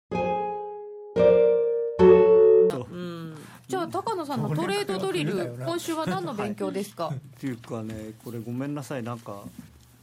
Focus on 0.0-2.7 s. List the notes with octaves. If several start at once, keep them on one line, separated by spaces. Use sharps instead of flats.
G#4 C5 G#5
A#4 C5 D5
F#3 F#4 A4 A5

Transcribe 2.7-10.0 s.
そう。じゃあ高野さんのトレードドリル今週は何の勉強ですか、っていうかねこれごめんなさいなんか